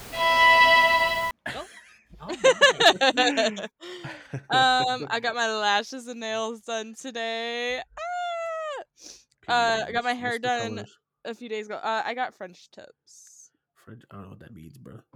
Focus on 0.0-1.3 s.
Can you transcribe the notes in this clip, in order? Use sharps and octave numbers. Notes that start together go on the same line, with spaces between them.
E5 B5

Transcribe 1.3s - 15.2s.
Girl. Oh, oh, my. Um, I got my lashes and nails done today. Ah! Uh, I got my hair done. colors? A few days ago. Uh, I got French tips. French. I don't know what that means, bro.